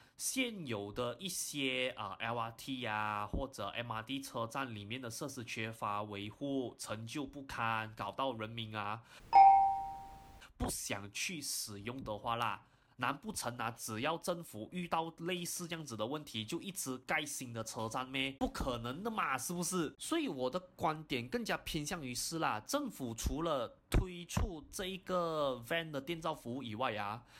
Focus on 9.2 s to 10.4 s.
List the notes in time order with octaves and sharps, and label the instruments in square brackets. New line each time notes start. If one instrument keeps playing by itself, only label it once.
[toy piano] G5 A#5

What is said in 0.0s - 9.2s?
现有的一些啊 LRT 啊或者 MRT 车站里面的设施缺乏维护，陈旧不堪，搞到人民啊